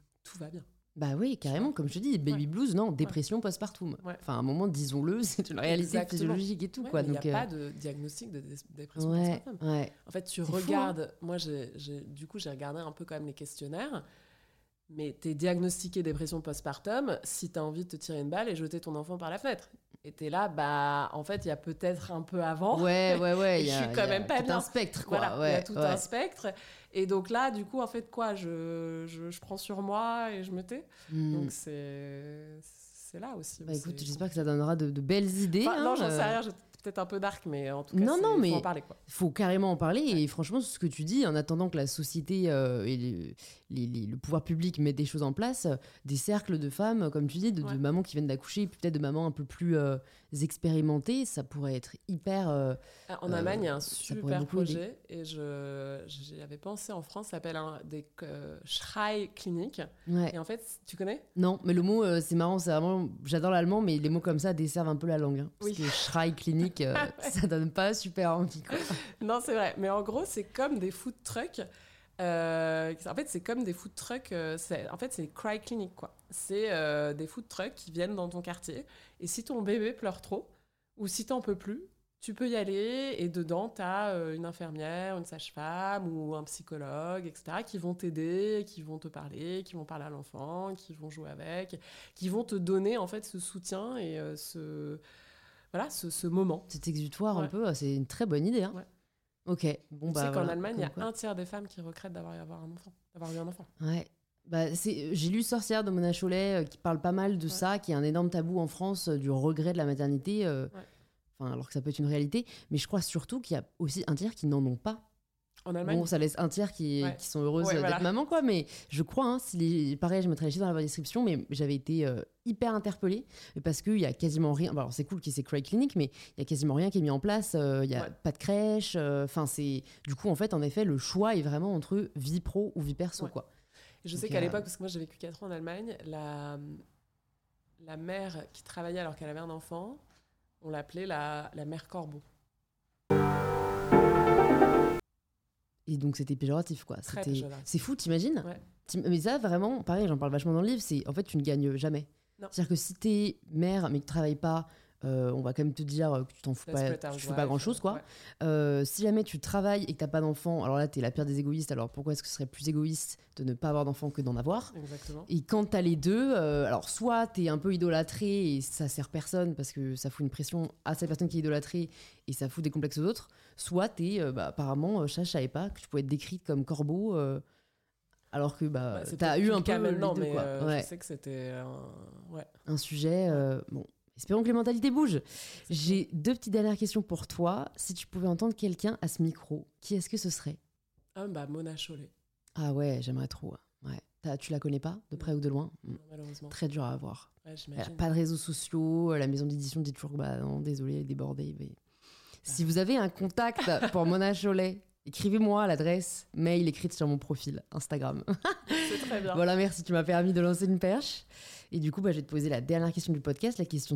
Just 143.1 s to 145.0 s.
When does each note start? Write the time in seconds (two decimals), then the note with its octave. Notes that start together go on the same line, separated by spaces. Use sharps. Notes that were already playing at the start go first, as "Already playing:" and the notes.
Already playing: G2 D3 G3 G4 A#4
143.92 D#2 D#3 G3 F4 A4
144.03 F4 A4
144.15 F4 A4
144.27 F4 A4
144.38 G4 A#4
144.49 C4 D#4
144.61 D#4 G4
144.73 F4 A4